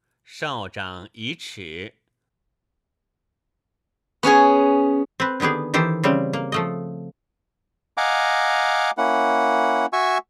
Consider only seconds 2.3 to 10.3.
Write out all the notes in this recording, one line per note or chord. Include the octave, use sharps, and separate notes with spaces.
B3 C#4 G#4 G#5
C4 B4
D3 D#3 B3 G4 G#4
D#3 E3 G4 A4 C5
C#3 G3 C4
A#3
F3 A3 D#5
D#5 F5 F#5 G#5 A#5 D6
A#3 C#4 E4 F#5
F#4 E5 G#5 C#6 E6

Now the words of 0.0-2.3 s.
少长以耻，